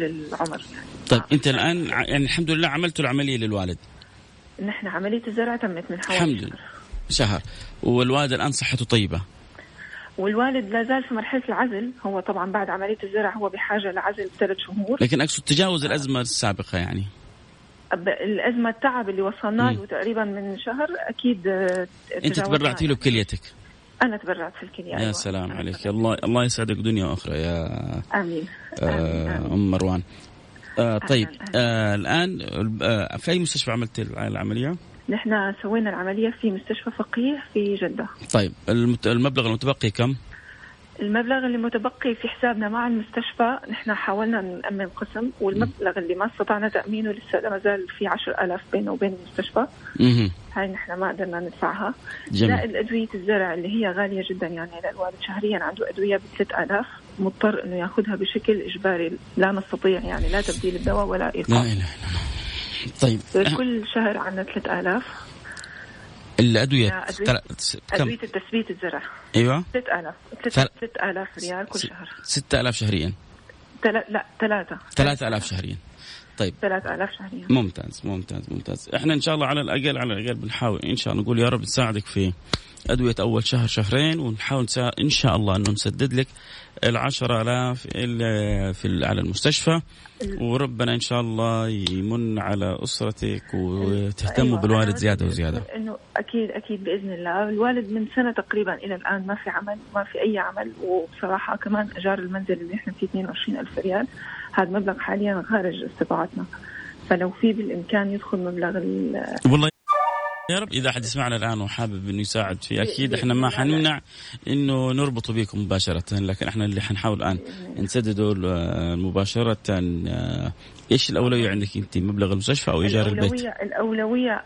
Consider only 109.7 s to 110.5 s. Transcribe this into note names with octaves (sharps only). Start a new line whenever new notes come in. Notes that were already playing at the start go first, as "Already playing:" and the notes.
D6
D5
F#5
A#5
D5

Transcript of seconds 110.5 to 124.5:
يا رب إذا أحد يسمعنا الآن وحابب إنه يساعد فيه أكيد إحنا ما حنمنع إنه نربطه بكم مباشرة لكن إحنا اللي حنحاول الآن نسدده مباشره آه، إيش الأولوية عندك أنت؟ مبلغ المستشفى أو إيجار البيت؟ الاولويه الاولويه